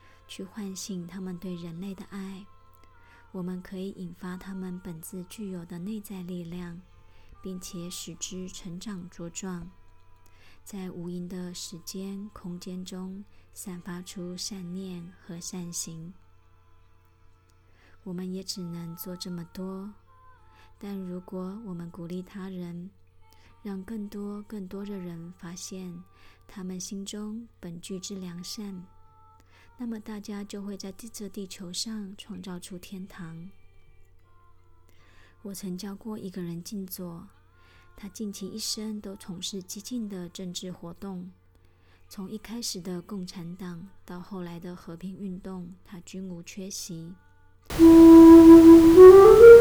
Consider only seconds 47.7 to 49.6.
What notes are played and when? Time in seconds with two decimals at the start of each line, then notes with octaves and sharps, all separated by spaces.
47.79 E4
48.95 F#4
49.10 G4
49.25 A4
49.39 A#4